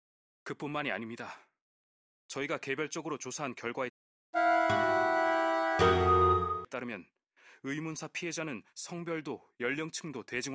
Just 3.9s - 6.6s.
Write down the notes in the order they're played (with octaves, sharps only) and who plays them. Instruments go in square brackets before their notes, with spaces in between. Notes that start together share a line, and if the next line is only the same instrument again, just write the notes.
[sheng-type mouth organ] E4 F#5 [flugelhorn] F5
[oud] F#4 [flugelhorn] G4
[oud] F2 F#4 A#4 [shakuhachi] D#6